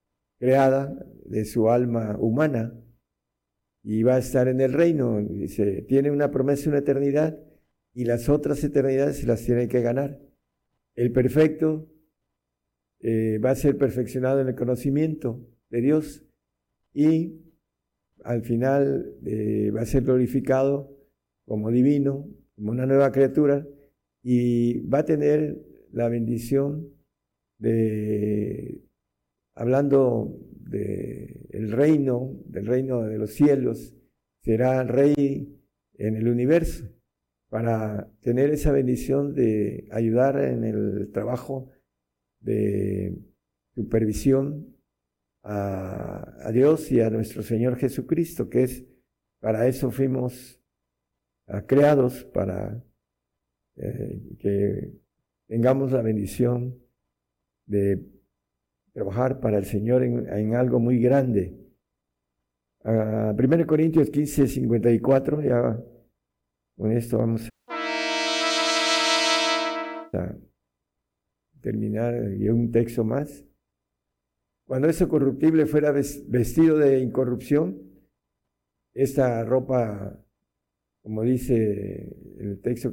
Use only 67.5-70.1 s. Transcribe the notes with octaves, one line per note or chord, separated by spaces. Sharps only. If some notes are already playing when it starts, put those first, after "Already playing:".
A#3 D#4 E4